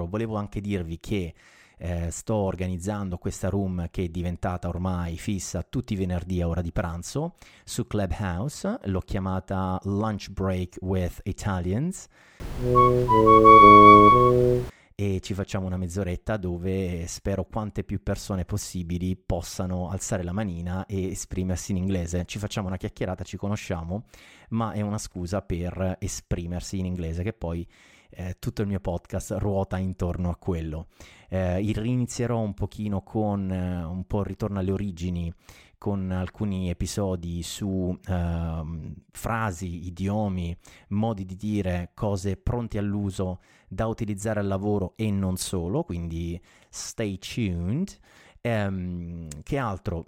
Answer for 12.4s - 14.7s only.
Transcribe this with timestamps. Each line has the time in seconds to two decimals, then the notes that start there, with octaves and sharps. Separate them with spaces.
12.58 B2
12.75 C#6
13.09 A2 B5
13.26 C#6
13.44 C#6
13.60 G#2
14.11 B2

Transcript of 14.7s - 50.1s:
e ci facciamo una mezz'oretta dove spero quante più persone possibili possano alzare la manina e esprimersi in inglese. Ci facciamo una chiacchierata, ci conosciamo, ma è una scusa per esprimersi in inglese che poi eh, tutto il mio podcast ruota intorno a quello. Eh, rinizierò un pochino con eh, un po' il ritorno alle origini, con alcuni episodi su ehm, frasi, idiomi, modi di dire, cose pronti all'uso da utilizzare al lavoro e non solo, quindi stay tuned. Ehm, che altro?